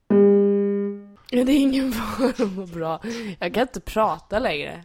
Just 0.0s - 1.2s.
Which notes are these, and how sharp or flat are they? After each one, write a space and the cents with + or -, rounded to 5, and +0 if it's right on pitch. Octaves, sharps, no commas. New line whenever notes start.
G3 +45